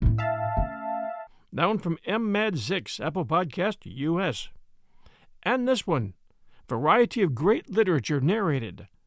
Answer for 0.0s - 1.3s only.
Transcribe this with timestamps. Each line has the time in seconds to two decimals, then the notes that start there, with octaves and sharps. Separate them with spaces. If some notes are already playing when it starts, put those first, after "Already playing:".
0.02 A2 D4
0.18 E5 F5 A5
0.57 A3 C#4